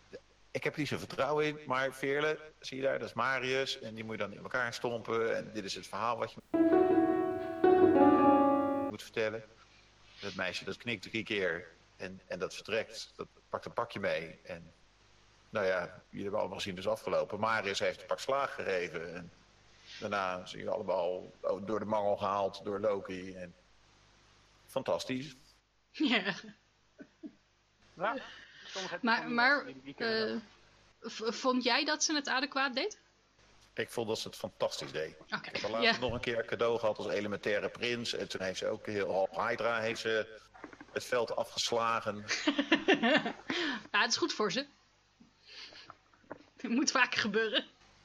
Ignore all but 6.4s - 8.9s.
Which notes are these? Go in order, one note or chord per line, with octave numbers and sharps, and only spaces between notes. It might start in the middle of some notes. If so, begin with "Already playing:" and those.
E4
F#4
E4
F#4
F#4
E4
C#4
D4
C#4